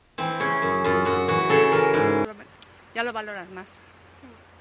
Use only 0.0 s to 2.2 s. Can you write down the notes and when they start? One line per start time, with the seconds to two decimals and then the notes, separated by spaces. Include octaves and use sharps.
0.18 E3 C4
0.40 C#3 C#4
0.62 F#2
0.84 F#2 F4
1.05 F#2 F#4
1.28 E3 F#4
1.50 C#3 A4
1.72 E3 A#4
1.94 G#2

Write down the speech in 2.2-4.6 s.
lo ya lo valoras más.